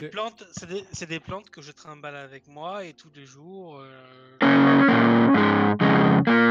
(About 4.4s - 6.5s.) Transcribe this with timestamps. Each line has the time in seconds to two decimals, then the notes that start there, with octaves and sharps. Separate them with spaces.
4.42 C#3 A#3 C#4
4.88 A#2 A#3
5.34 G#2 G#3
5.81 F2 C#3 G#3
6.27 A#2 A#3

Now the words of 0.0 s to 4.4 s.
des plantes, c'est des, plantes que je trimballe avec moi et tous les jours, euh,